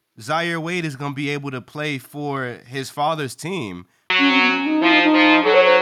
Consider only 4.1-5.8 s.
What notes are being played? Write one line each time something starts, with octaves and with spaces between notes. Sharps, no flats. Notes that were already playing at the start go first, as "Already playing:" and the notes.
Already playing: F#3
C#4
C4
B3
C#4
D#4
F3 E4
D#4
D#4
F3
F#3 A4
C#5
C5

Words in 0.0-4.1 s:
Zaire Wade is gonna be able to play for his father's team,